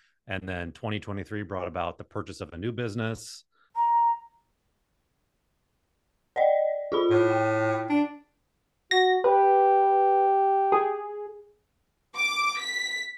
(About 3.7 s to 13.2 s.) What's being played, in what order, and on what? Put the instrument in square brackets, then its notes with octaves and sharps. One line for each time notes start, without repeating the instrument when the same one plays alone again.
[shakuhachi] A#5
[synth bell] D5 D#5
F4 G#4 B5
[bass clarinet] A2
[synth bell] G5
[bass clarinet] D4
[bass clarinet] F#4 [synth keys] A#6
[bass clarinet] G4 [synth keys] B4
[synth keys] G#4
[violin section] D6
B6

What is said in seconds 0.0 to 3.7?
and then 2023 brought about the purchase of a new business,